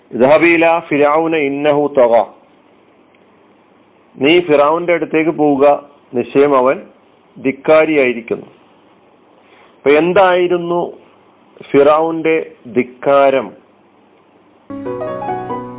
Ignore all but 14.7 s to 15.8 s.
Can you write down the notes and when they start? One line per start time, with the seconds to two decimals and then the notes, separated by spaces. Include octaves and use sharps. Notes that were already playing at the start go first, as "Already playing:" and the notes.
Already playing: G#2 C#4
14.85 B2 B4
15.01 D#5
15.07 F#3 C#5
15.21 G#5
15.28 B2 F#5
15.49 B3 B5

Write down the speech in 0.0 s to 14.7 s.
ഇന്നഹു തൊക നീ ഫിറാവുന്റെ അടുത്തേക്ക് പോവുക നിശ്ചയം അവൻ ധിക്കാരിയായിരിക്കുന്നു. അപ്പൊ എന്തായിരുന്നു ഫിറാവുന്റെ ധിക്കാരം?